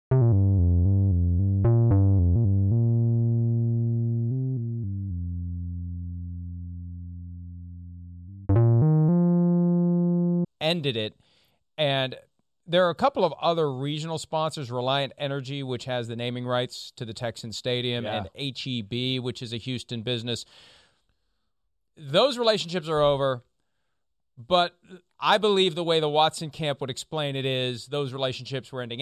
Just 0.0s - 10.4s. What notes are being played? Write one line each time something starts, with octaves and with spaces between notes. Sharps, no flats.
C3
A#2
G2
F2
G2
F2
G2
A#2
G2
F2
A#2
G2
A#2
C3
A#2
G2
F2
G2
G2
A#2
D#3
F3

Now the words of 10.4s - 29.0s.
ended it. And there are a couple of other regional sponsors, Reliant Energy, which has the naming rights to the Texan Stadium, Yeah. and HEB, which is a Houston business. Those relationships are over, but I believe the way the Watson camp would explain it is those relationships were ending